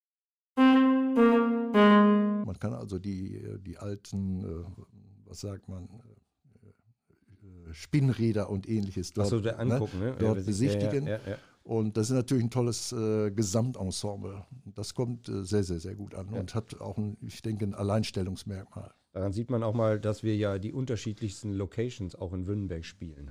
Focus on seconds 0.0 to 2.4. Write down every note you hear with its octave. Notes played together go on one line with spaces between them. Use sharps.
C4
A#3
G#3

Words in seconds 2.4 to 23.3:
Man kann also die, die alten, äh, was sagt man, äh, Spinnräder und ähnliches dort, so, angucken, ne? dort besichtigen. Und das ist natürlich ein tolles äh, Gesamtensemble. Das kommt äh, sehr, sehr, sehr gut an und hat auch, ein, ich denke, ein Alleinstellungsmerkmal. Daran sieht man auch mal, dass wir ja die unterschiedlichsten Locations auch in Wünnenberg spielen